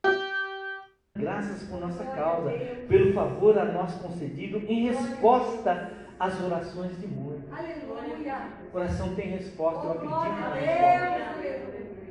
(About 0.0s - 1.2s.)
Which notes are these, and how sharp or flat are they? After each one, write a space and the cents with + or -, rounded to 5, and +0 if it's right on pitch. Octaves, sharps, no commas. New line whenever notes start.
G4 -20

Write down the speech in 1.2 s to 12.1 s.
graças por nossa causa, pelo favor a nós concedido, em resposta às orações de muitos. Aleluia. O coração tem resposta, eu acredito Glória na resposta.